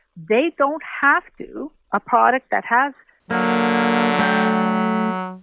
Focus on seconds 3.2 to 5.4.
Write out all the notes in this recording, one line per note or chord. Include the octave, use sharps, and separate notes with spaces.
D3 F#3 A#3
A3 G5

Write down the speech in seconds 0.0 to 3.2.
they don't have to, a product that has